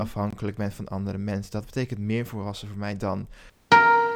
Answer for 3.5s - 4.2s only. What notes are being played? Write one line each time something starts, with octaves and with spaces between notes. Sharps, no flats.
A#4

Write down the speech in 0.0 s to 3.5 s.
afhankelijk bent van andere mensen. Dat betekent meer volwassen voor mij dan